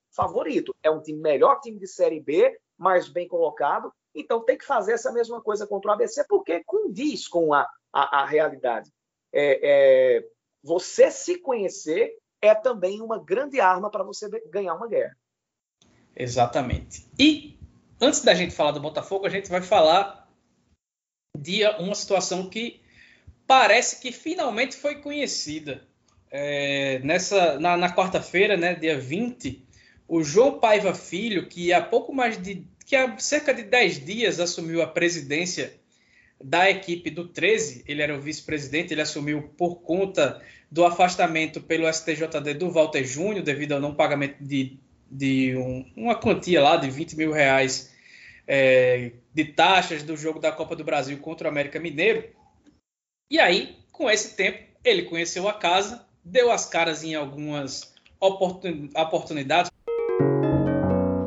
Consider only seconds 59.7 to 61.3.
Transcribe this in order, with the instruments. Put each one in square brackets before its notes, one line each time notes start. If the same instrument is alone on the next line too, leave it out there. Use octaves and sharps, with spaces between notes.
[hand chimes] A#4
G#4
F#4
[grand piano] C#3 [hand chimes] E4
[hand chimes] D#4 D#5
[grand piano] F#1
[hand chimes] C#4 C#5
[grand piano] F#2
[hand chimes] B3 B4